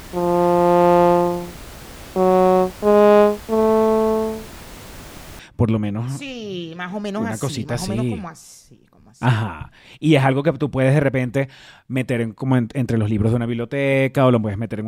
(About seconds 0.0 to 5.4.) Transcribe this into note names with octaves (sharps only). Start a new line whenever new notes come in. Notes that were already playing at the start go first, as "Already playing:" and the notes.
F3
F#3
G#3
A3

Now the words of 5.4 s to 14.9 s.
por lo menos. Sí, más o menos Una así. cosita más o menos así. como así, como así. Ajá. Y es algo que tú puedes de repente meter en- como en- entre los libros de una biblioteca, o lo puedes meter en